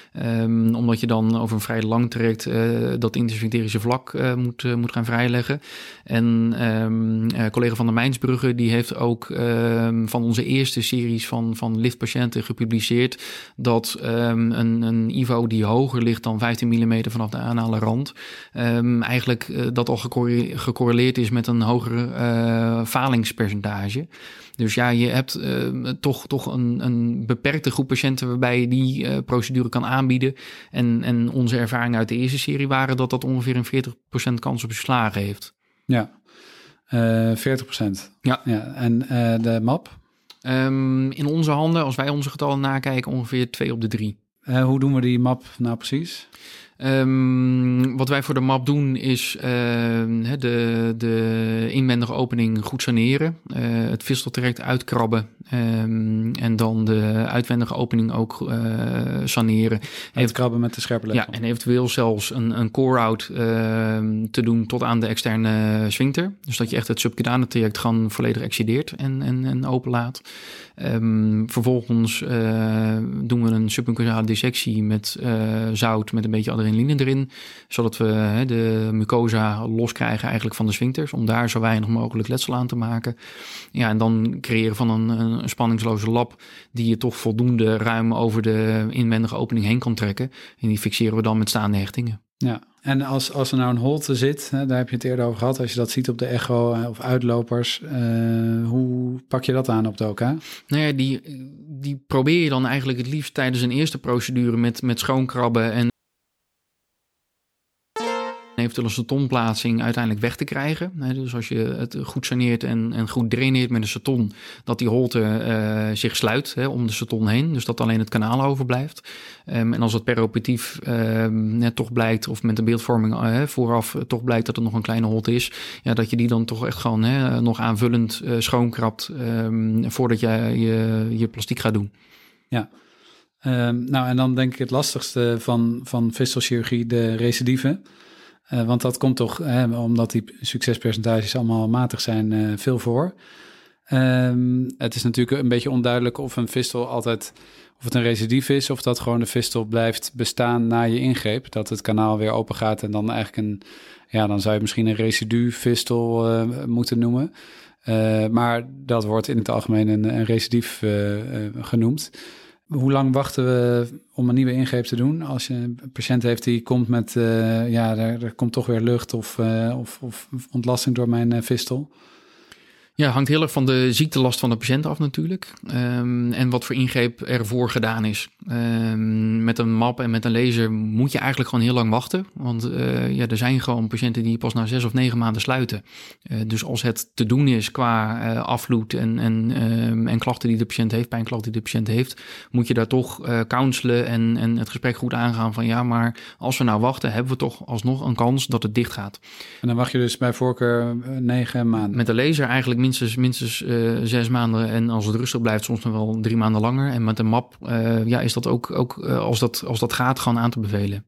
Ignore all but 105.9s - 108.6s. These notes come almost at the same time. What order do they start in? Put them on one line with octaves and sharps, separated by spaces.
A4 A#3 A#4 C5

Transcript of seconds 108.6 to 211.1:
eventueel een satonplaatsing uiteindelijk weg te krijgen. Dus als je het goed saneert en, en goed draineert met een saton, dat die holte uh, zich sluit hè, om de saton heen, dus dat alleen het kanaal overblijft. Um, en als het peroperatief uh, net toch blijkt, of met een beeldvorming vooraf toch blijkt dat er nog een kleine holte is, ja, dat je die dan toch echt gewoon hè, nog aanvullend uh, schoonkrabt um, voordat je, je je plastiek gaat doen. Ja, um, nou en dan denk ik het lastigste van, van vistelchirurgie, de recidive. Uh, want dat komt toch, hè, omdat die succespercentages allemaal matig zijn, uh, veel voor. Um, het is natuurlijk een beetje onduidelijk of een fistel altijd, of het een recidief is, of dat gewoon de fistel blijft bestaan na je ingreep. Dat het kanaal weer open gaat en dan eigenlijk een, ja, dan zou je misschien een residu-fistel uh, moeten noemen. Uh, maar dat wordt in het algemeen een, een recidief uh, genoemd. Hoe lang wachten we om een nieuwe ingreep te doen? Als je een patiënt heeft die komt met, ja, er, komt toch weer lucht of, of, of ontlasting door mijn fistel. Ja, hangt heel erg van de ziektelast van de patiënt af natuurlijk. Um, en wat voor ingreep ervoor gedaan is. Um, met een map en met een laser moet je eigenlijk gewoon heel lang wachten. Want uh, ja, er zijn gewoon patiënten die pas na zes of negen maanden sluiten. Uh, dus als het te doen is qua uh, afvloed en, en, um, en klachten die de patiënt heeft, pijnklachten die de patiënt heeft, moet je daar toch counselen en, en het gesprek goed aangaan van ja, maar als we nou wachten, hebben we toch alsnog een kans dat het dicht gaat. En dan wacht je dus bij voorkeur negen maanden? Met de laser eigenlijk minstens, minstens uh, zes maanden. En als het rustig blijft, soms nog wel drie maanden langer. En met een map uh, ja, is dat ook, ook uh, als, dat, als dat gaat, gewoon aan te bevelen.